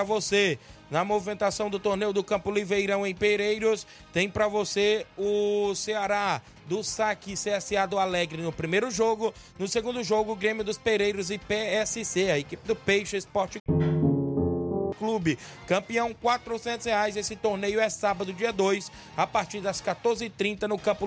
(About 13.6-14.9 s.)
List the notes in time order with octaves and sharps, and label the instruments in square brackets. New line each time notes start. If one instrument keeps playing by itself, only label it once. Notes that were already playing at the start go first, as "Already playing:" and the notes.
[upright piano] F2 [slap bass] D#3
[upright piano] C#3
F2
G3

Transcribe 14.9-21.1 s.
Clube. Campeão, 400 reais. Esse torneio é sábado, dia 2, a partir das 14h30 no Campo